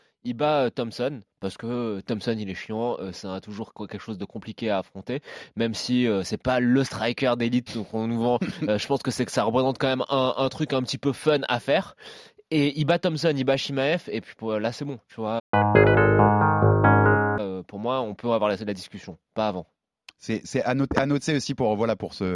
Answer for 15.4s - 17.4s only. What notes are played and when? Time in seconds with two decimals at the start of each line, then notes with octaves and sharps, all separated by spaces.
15.53 G#2 B4
15.75 G#1 G#4
15.87 B4
15.97 G#3 A4
16.19 G#2
16.41 D#3
16.62 G#1
16.84 G#2 C#4
17.06 G#3